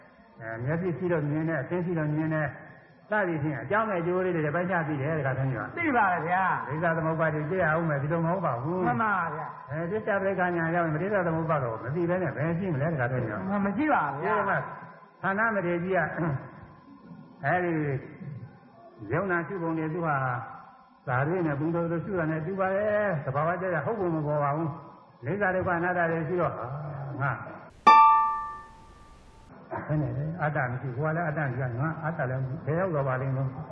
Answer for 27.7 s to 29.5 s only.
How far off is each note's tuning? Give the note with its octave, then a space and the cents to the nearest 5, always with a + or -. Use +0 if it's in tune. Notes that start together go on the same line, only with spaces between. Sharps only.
A5 +20 D6 +0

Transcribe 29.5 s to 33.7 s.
ဘယ်နဲ့လဲအတ္တမရှိဘူးကလည်းအတ္တကြီးငါအတ္တလည်းဘယ်ရောက်တော့ပါလိမ့်မလို့